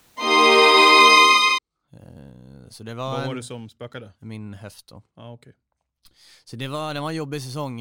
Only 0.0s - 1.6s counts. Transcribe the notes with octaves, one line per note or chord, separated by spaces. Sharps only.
A#3 D#4 G4 C6 D#6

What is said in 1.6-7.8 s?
Eh, så det var Vad var det som spökade? Min höft då. Ah, okay. Så det var, det var en jobbig säsong.